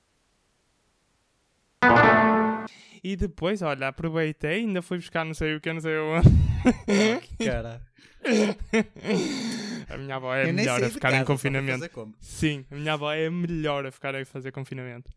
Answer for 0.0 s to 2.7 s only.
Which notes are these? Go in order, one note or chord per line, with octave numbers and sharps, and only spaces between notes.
B3
A#2
D4
A3